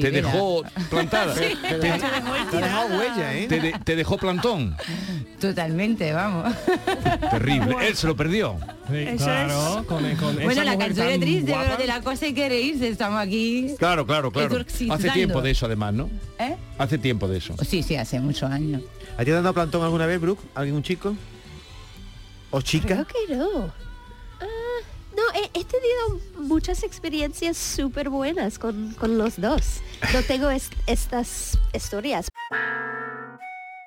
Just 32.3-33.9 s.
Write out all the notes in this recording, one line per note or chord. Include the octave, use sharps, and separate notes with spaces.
A#5
C3 A#3 B3 A4
F#5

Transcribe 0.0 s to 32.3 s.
mi Te vida. dejó plantada. Sí. Te, dejado huella, ¿eh? te de- te dejó plantón. Totalmente, vamos. Terrible. Él se lo perdió. Claro, es. con, con Bueno, esa la canción es triste, guapa. pero de la cosa hay que reírse, estamos aquí. Claro, claro, claro. Hace tiempo de eso además, ¿no? ¿Eh? Hace tiempo de eso. Sí, sí, hace muchos años. ¿A ti te han dado plantón alguna vez, Brooke? ¿Alguien un chico? ¿O chica? Creo que no. Ah, no, he, he tenido muchas experiencias súper buenas con, con los dos. No tengo es- estas historias,